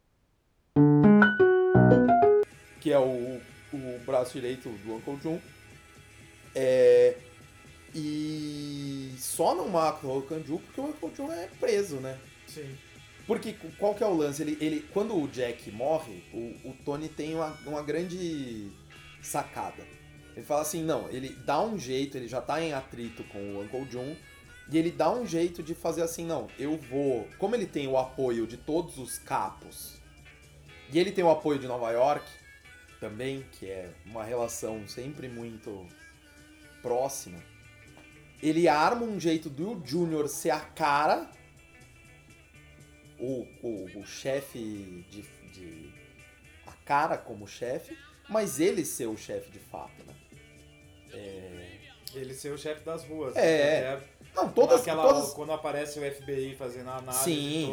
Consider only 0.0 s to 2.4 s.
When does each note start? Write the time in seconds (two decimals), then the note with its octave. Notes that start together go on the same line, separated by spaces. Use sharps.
0.76 D3
1.03 G#3
1.22 F#6
1.40 F#4
1.75 B1
1.91 B3
2.08 F5
2.22 G#4